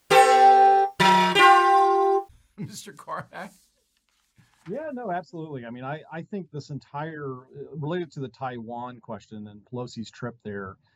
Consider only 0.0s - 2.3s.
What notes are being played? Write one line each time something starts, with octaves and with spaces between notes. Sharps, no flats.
B3 G4 A4
F3
F4 G4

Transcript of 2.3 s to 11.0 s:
Mr. Carmack? Yeah, no, absolutely. I mean, I, I think this entire uh, related to the Taiwan question and Pelosi's trip there.